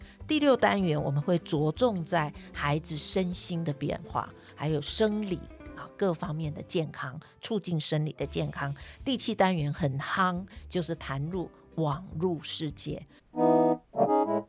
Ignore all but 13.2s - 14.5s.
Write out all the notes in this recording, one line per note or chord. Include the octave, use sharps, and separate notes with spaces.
E3 B3 D#4
B2 D3 F#3 G3 A3 A#3
C#4 D#4 G#4
A2 G#3 E4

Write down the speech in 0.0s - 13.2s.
第六单元我们会着重在孩子身心的变化，还有生理。啊各方面的健康，促进生理的健康。第七单元很夯，就是谈入。网络世界，